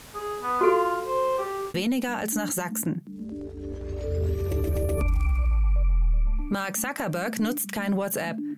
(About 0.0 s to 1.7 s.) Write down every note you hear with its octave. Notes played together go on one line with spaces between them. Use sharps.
G#4
B3
F4 F#4 A4
C5
G4